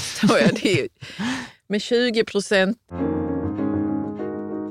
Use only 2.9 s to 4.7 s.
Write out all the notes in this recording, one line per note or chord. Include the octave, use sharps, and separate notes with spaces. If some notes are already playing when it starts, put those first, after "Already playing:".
Already playing: F2
D#3 A#3 C#4
F2
D#3 A#3 C#4
G#2
D#3 G#3 C#4
G#2
D#3 G#3 C#4
G#3
D#4 F#4 A#4
G#3
D#4 F#4 A#4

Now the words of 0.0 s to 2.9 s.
jag. Det är, med 20 procent